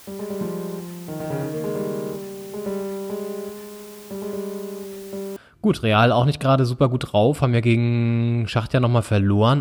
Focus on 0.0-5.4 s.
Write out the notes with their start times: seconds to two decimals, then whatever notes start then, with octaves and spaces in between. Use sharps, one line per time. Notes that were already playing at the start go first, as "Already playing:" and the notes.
0.07 G3
0.19 G#3
0.30 G3
0.41 F3
1.08 D#3
1.20 D#3
1.30 C#3
1.43 D#3
1.53 A#3
1.64 G#3
1.75 G3
2.54 G#3
2.66 G3
3.10 G#3
4.11 G3
4.22 G#3
4.33 G3
5.13 G3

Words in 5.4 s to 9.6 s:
gut, Real auch nicht gerade super gut drauf, haben ja gegen Schacht ja nochmal verloren,